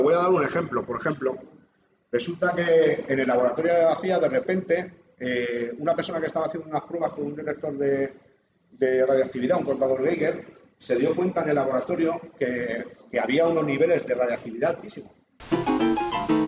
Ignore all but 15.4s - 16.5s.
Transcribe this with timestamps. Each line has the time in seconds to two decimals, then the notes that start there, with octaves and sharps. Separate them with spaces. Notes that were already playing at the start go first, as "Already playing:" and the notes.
15.52 C3 E3 F4 G4 B4
15.66 C4 D#4 F#4 G#4 F#5 G#5
15.79 C#2 A#3 E4 A4 G5
15.97 F4 G#5
16.12 D2 G2 F5 A5 B5 C6
16.29 D#3 A3 D#4 A4 B4